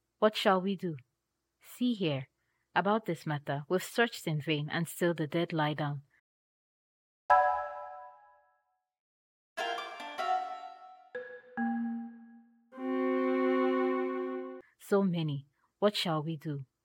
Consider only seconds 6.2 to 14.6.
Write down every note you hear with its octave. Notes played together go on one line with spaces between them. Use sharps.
D5 F#5 G#5 B5 E6 G#6
E4 F4 A#4 G5
D6
D4
F#4 E5 F5
B4
A#3
C4 F#4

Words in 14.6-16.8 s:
So many. What shall we do?